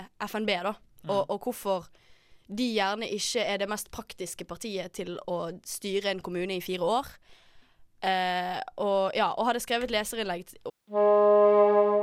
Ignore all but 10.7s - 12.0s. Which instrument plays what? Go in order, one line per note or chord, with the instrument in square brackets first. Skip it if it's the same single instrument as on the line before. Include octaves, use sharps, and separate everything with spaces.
[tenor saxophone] G#3